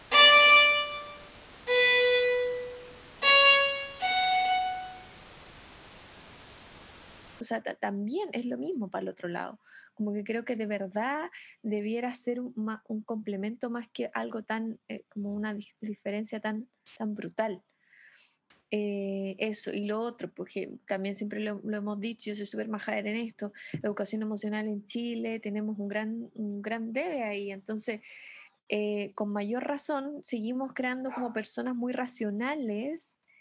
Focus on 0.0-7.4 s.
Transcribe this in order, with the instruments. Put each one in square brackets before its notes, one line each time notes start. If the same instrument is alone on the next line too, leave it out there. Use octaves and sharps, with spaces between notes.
[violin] D5
B4
C#5
F#5